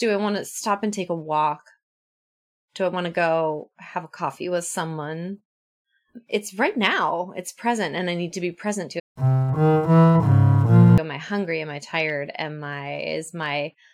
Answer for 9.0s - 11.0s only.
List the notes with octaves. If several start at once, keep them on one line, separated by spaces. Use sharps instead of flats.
C3
D#3
E3
G#2 C#3
A#2 F3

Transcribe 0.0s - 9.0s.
Do I want to stop and take a walk? Do I want to go have a coffee with someone? It's right now. It's present and I need to be present too.